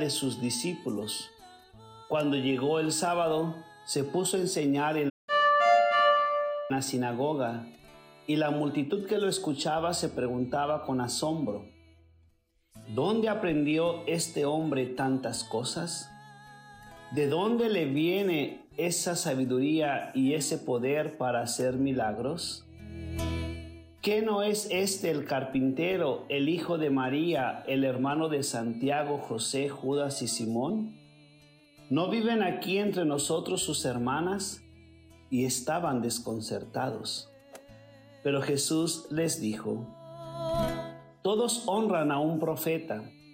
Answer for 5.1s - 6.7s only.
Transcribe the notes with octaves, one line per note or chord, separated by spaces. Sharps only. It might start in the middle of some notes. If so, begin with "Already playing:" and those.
D5
F5
D5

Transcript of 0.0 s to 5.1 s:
de sus discípulos. Cuando llegó el sábado, se puso a enseñar en